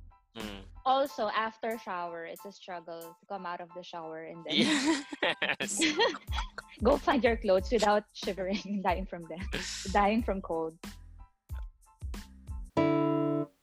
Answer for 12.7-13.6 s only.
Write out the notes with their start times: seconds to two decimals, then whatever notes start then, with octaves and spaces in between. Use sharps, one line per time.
12.77 D3 E4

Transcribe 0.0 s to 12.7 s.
Mm. Also, after shower, it's a struggle to come out of the shower and then Yes. go find your clothes without shivering and dying from them, dying from cold.